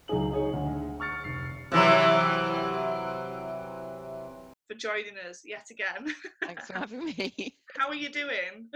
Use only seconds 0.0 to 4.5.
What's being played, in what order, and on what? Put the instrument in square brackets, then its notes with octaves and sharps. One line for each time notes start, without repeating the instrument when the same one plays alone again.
[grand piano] C#2 F#3 D#4 G#4 F#7
D#4 G#4 C#5
D2
C#6 F6 A6 C#7
F1 C7
[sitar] C3 E3 F#3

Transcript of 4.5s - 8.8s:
For joining us yet again. Thanks for having me. How are you doing?